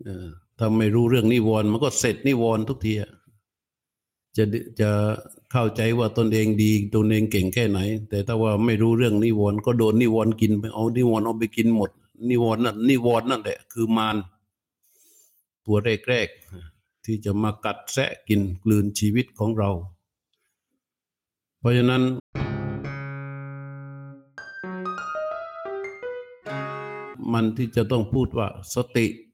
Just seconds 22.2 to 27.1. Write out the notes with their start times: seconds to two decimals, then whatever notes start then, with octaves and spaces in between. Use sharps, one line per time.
22.35 C#2 G#2 C3
22.84 C#3
24.38 G6
24.63 F#3
24.85 D#6
24.98 F6
25.15 D#5
25.31 E5
25.65 G4
25.84 C7
26.03 B4
26.46 C#3 G#3 F#4 G#4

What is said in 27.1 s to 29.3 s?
มันที่จะต้องพูดว่าสติ